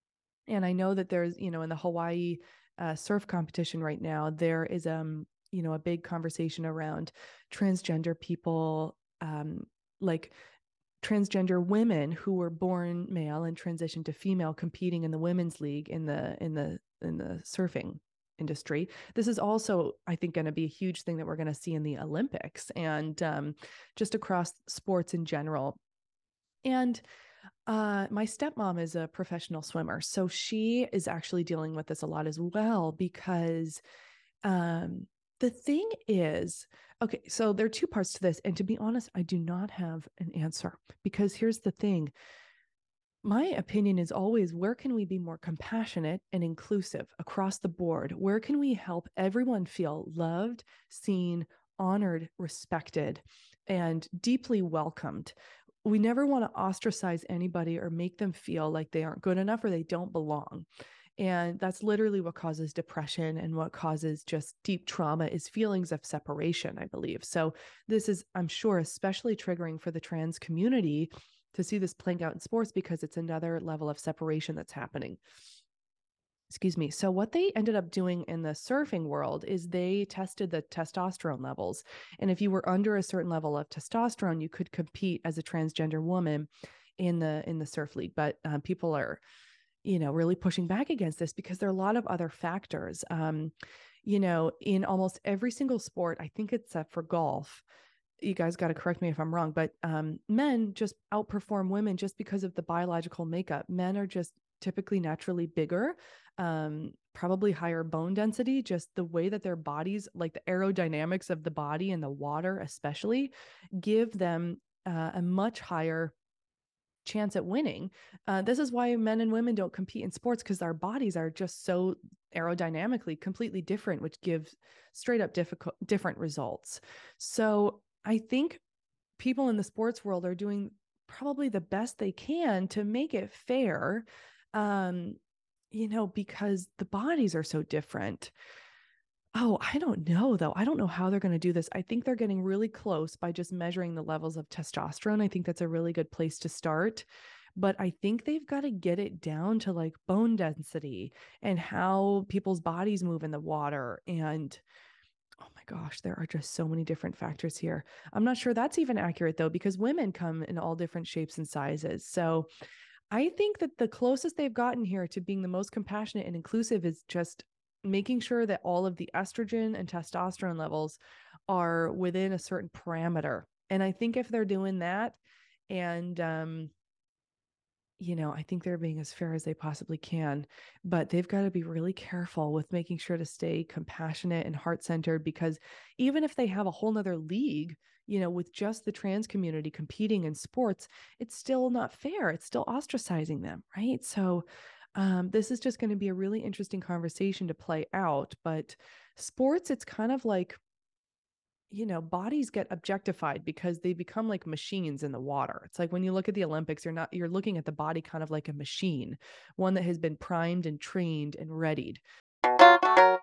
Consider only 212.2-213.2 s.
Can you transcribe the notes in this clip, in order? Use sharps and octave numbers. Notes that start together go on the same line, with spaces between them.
B2
F#3 F4
A3 F#4
F#3 A#4